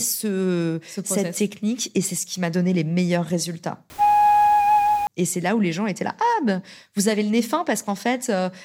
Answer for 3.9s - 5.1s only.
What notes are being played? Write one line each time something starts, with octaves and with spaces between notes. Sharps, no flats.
G#5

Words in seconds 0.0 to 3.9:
ce, ce cette technique et c'est ce qui m'a donné les meilleurs résultats.